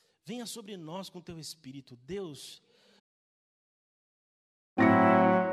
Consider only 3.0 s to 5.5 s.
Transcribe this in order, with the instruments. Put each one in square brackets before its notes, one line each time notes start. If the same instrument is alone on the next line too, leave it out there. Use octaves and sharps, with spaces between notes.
[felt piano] A2 A#6 C#7 [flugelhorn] F#3 [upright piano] C4 [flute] E4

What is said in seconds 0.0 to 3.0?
venha sobre nós com teu espírito. Deus,